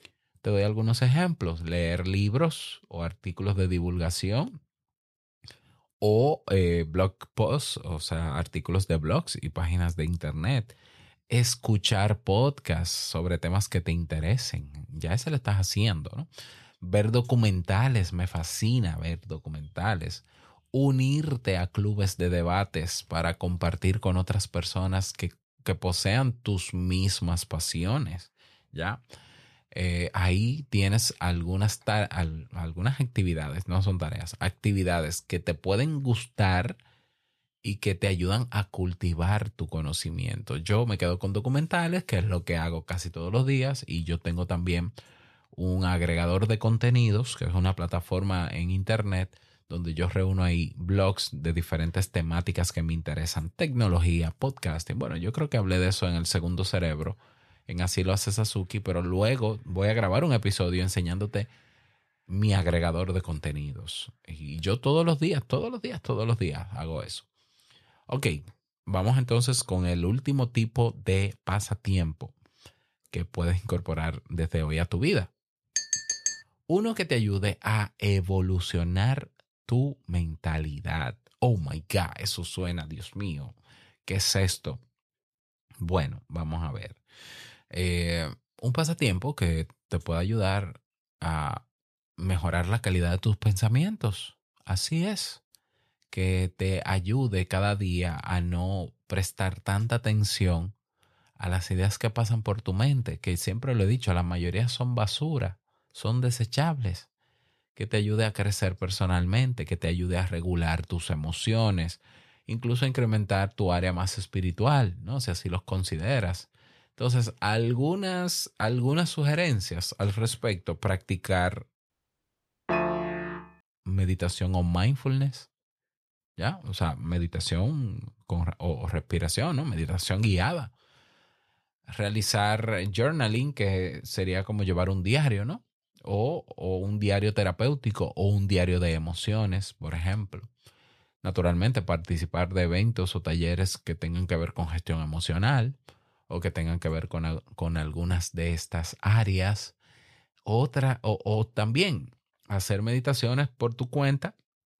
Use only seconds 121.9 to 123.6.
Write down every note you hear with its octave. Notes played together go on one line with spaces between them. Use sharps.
D2 F3 E5 C#6 A6 D#7